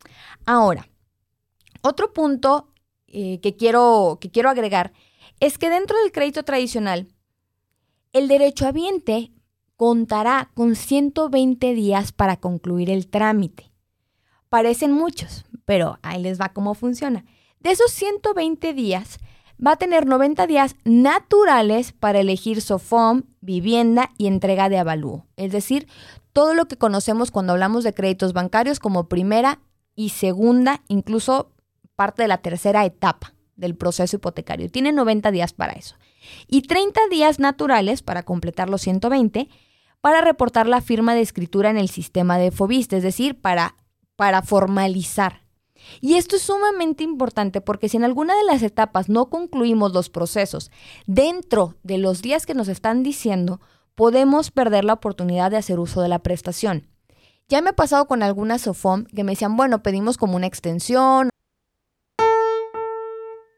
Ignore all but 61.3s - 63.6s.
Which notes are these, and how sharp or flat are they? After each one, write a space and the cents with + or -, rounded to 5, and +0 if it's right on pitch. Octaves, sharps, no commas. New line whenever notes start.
A4 +25
A4 +25